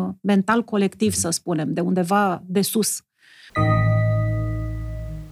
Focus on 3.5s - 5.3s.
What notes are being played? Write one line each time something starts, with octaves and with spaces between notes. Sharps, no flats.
A1 D#3 D#5 B6